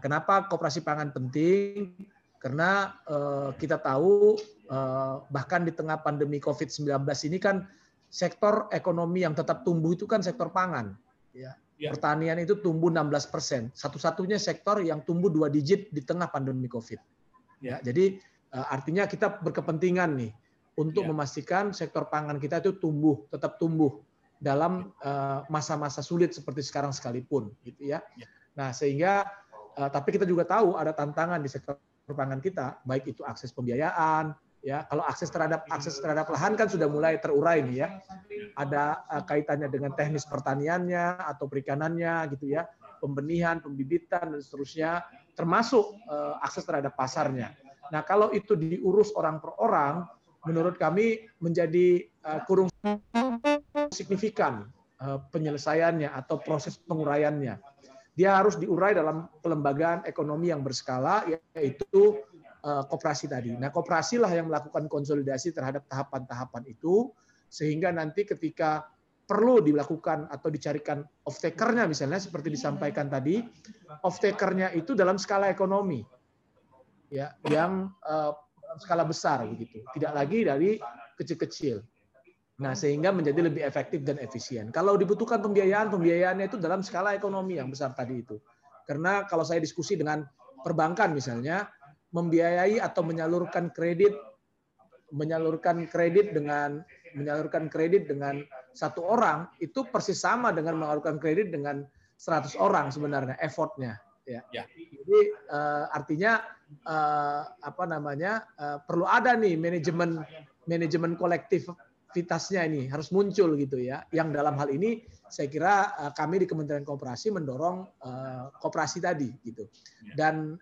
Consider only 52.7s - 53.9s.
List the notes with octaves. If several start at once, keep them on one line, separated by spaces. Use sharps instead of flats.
G#3
A#3
C4
A#3
D4
D4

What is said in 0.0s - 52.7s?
kenapa koperasi pangan penting? Karena uh, kita tahu uh, bahkan di tengah pandemi COVID-19 ini kan sektor ekonomi yang tetap tumbuh itu kan sektor pangan. Ya. Ya. Pertanian itu tumbuh 16 persen. Satu-satunya sektor yang tumbuh dua digit di tengah pandemi COVID. Ya, jadi uh, artinya kita berkepentingan nih untuk ya. memastikan sektor pangan kita itu tumbuh, tetap tumbuh dalam masa-masa uh, sulit seperti sekarang sekalipun, gitu ya. ya. Nah, sehingga uh, tapi kita juga tahu ada tantangan di sektor perpangan kita, baik itu akses pembiayaan, ya. Kalau akses terhadap akses terhadap lahan kan sudah mulai terurai nih ya. Ada uh, kaitannya dengan teknis pertaniannya atau perikanannya gitu ya. Pembenihan pembibitan dan seterusnya. Termasuk uh, akses terhadap pasarnya. Nah kalau itu diurus orang per orang menurut kami menjadi uh, kurang